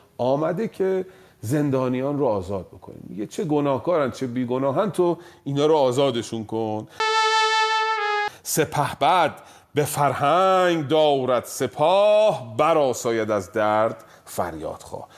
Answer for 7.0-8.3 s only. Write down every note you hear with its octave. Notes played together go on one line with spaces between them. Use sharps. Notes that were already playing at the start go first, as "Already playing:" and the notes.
Already playing: A4
G#4